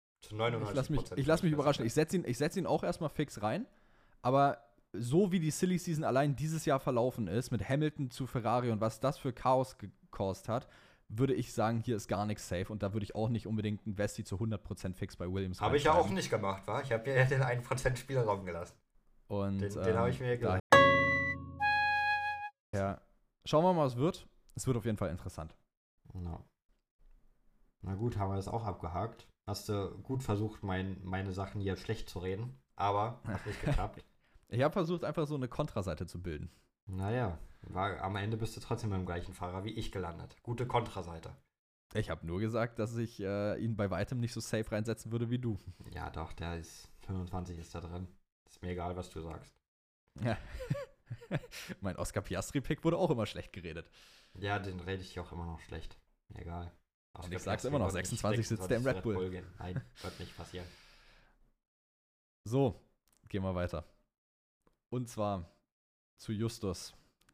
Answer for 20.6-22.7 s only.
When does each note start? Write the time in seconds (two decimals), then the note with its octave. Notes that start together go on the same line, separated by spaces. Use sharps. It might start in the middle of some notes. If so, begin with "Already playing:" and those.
20.72 F2 A#2 C#3 C#5 B6
21.60 G#5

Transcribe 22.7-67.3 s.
Daher schauen wir mal, was wird. Es wird auf jeden Fall interessant. No. Na gut, haben wir das auch abgehakt. Hast du gut versucht, mein, meine Sachen hier schlecht zu reden, aber hat nicht geklappt. ich habe versucht, einfach so eine Kontraseite zu bilden. Naja, war, am Ende bist du trotzdem beim gleichen Fahrer wie ich gelandet. Gute Kontraseite. Ich habe nur gesagt, dass ich äh, ihn bei weitem nicht so safe reinsetzen würde wie du. Ja, doch, der ist 25 ist da drin. Ist mir egal, was du sagst. Ja. mein Oscar Piastri-Pick wurde auch immer schlecht geredet. Ja, den rede ich auch immer noch schlecht. Egal. Oscar Und ich sag's immer noch, 26 sitzt der im Red Bull. Red Bull Nein, wird nicht passieren. So, gehen wir weiter. Und zwar zu Justus.